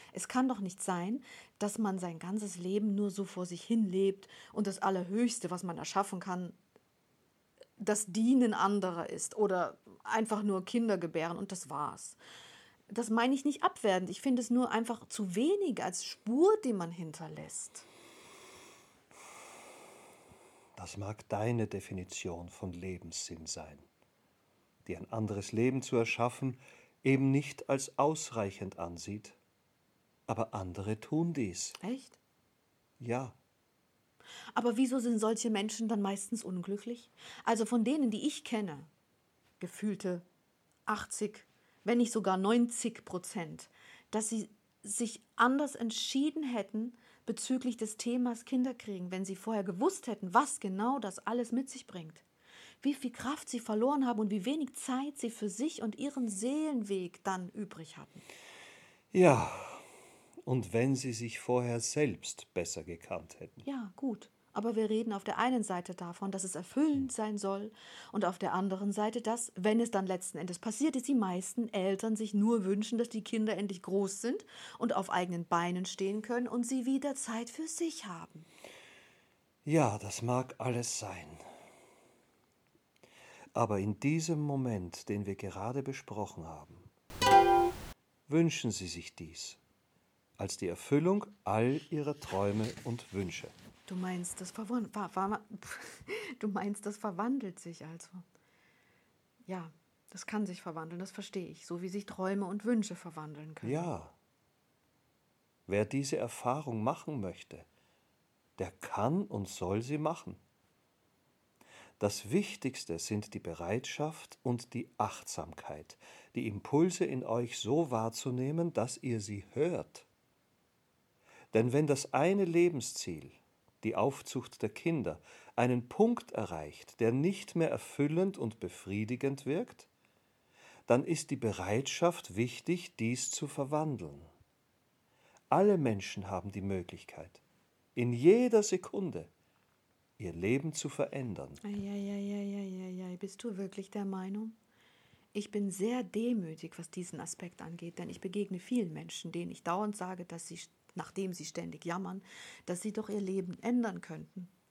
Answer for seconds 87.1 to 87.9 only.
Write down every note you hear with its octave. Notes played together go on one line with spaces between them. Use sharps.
F4 G4 B4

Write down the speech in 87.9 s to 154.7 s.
wünschen Sie sich dies als die Erfüllung all ihrer Träume und Wünsche. Du meinst, das, verwand du meinst, das verwandelt sich also. Ja, das kann sich verwandeln, das verstehe ich, so wie sich Träume und Wünsche verwandeln können. Ja. Wer diese Erfahrung machen möchte, der kann und soll sie machen. Das Wichtigste sind die Bereitschaft und die Achtsamkeit, die Impulse in euch so wahrzunehmen, dass ihr sie hört denn wenn das eine Lebensziel, die Aufzucht der Kinder, einen Punkt erreicht, der nicht mehr erfüllend und befriedigend wirkt, dann ist die Bereitschaft wichtig, dies zu verwandeln. Alle Menschen haben die Möglichkeit, in jeder Sekunde ihr Leben zu verändern. Eieieiei, bist du wirklich der Meinung? Ich bin sehr demütig, was diesen Aspekt angeht, denn ich begegne vielen Menschen, denen ich dauernd sage, dass sie nachdem sie ständig jammern, dass sie doch ihr Leben ändern könnten.